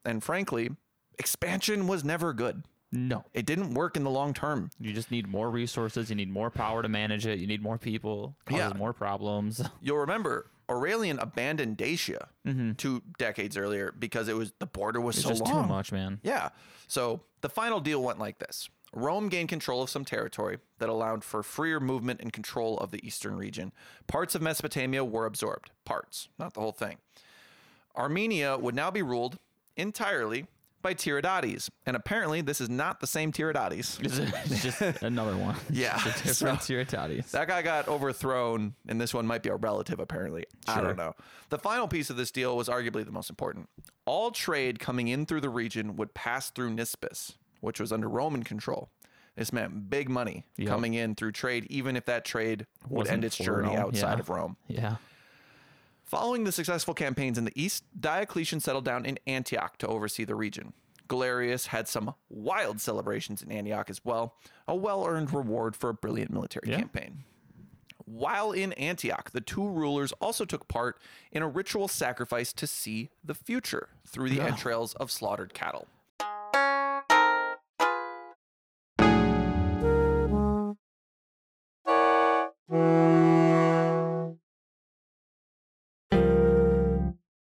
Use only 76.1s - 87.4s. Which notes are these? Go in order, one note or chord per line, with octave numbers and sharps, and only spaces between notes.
G#3
C#4
C4 D#4 A4 A#4
F4 G#4 B4
C2 A2 F3 F#3 G#3 D4 G#4 F#5
E2 G2
C#2 A#4
G#3
E4 A#4 C#5 D5 F#5 G#5
E3 F#4
C#2 F3 G3 A#4